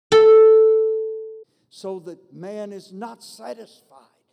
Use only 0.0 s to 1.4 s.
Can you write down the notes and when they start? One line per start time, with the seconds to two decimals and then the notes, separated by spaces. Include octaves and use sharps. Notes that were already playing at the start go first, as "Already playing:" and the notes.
0.12 A4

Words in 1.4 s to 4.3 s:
So that man is not satisfied